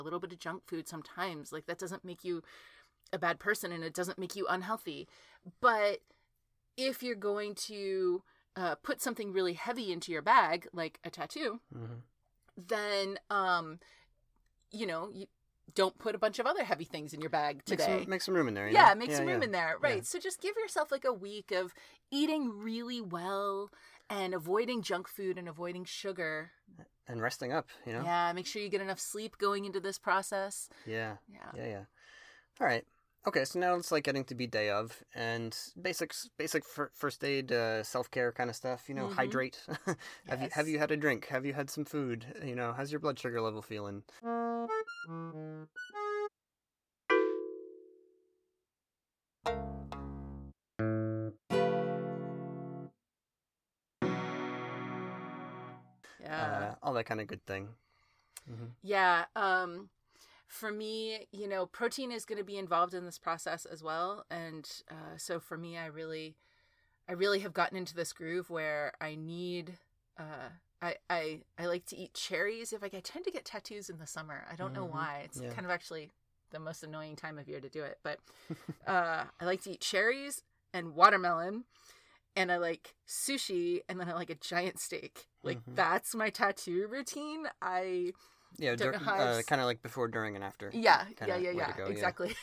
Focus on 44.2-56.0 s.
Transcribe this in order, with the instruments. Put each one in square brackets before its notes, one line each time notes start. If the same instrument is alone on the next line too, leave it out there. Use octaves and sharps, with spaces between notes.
[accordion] A#3
A4
F6
E3
D#3
F#6
G#4
[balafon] E4 F#4 A4 B4
[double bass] C#2 [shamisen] A3 A#4 F5
[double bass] C#2 [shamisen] C#3
[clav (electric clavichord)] A2
[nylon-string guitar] C#3 F3 A3 G4 B4
[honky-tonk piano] B2 D3 E3 F#3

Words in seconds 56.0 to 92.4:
Yeah, uh, all that kind of good thing. Mm-hmm. Yeah. Um, for me, you know, protein is going to be involved in this process as well, and uh, so for me, I really, I really have gotten into this groove where I need. Uh, I, I I like to eat cherries. If I, I tend to get tattoos in the summer. I don't mm-hmm. know why. It's yeah. kind of actually the most annoying time of year to do it. But uh, I like to eat cherries and watermelon, and I like sushi, and then I like a giant steak. Like mm-hmm. that's my tattoo routine. I yeah, dur- uh, kind of like before, during, and after. Yeah, yeah, yeah, yeah, go, exactly.